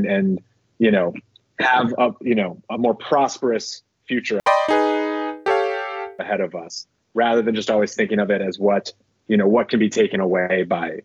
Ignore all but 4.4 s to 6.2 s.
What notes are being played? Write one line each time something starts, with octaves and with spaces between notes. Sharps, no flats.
D5 D#5 G5 B5 C6
D#4 G#4 B4
G4 A4 C#5 F5